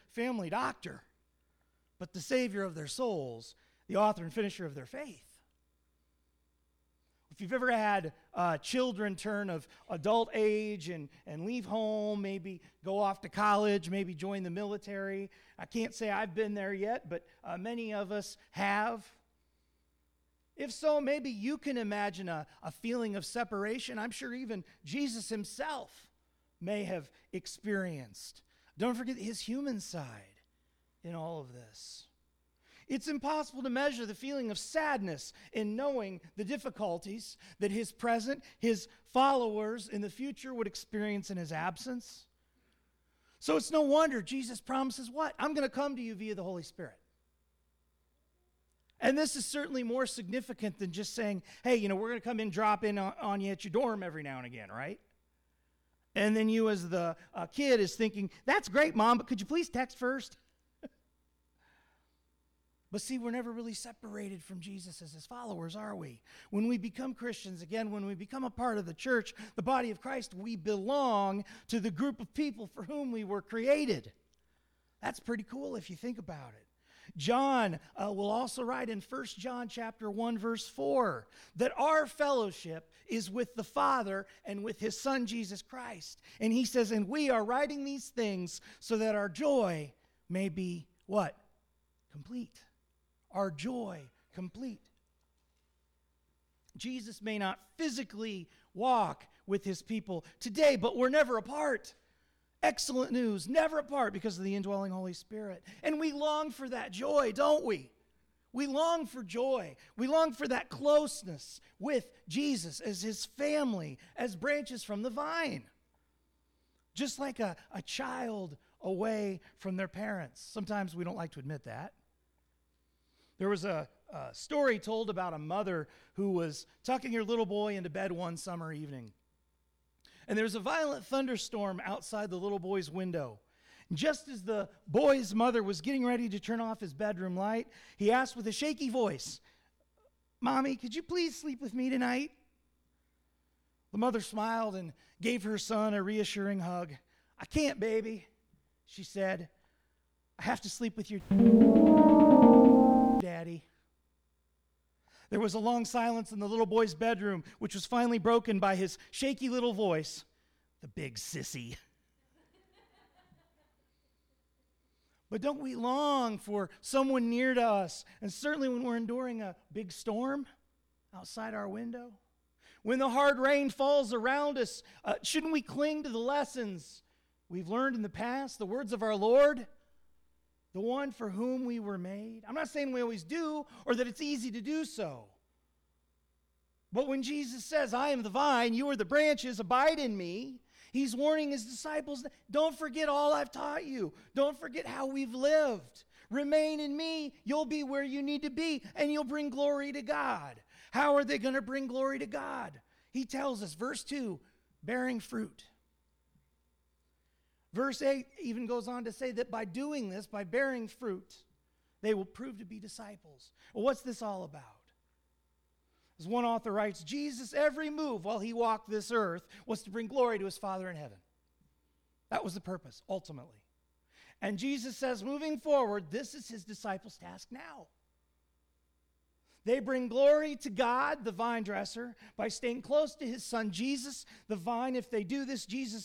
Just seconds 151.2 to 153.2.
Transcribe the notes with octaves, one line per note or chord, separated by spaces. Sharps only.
G3
A#3
A3
C#4
D#4
D#4
D4
D#4
D4
C4
A#3
C4
C4